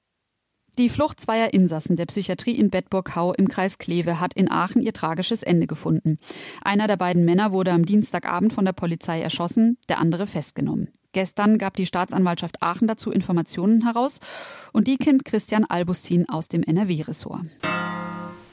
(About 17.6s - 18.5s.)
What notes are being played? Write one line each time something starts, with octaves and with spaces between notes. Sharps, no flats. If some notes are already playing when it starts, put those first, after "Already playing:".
G#2 F3